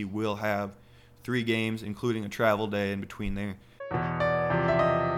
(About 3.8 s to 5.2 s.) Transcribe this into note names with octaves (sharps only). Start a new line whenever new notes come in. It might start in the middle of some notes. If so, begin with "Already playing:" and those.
Already playing: C#5
E2 B2
D5
E2 C3 F3
E5
D#5